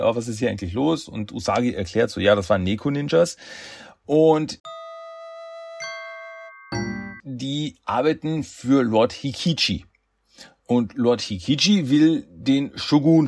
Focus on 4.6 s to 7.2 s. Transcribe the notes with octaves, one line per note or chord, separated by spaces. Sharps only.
E5 D#6
C#6 G6 C7
C#2 G2 A#2 G3 G6 B6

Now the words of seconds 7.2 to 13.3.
die arbeiten für Lord Hikichi. Und Lord Hikichi will den Shogun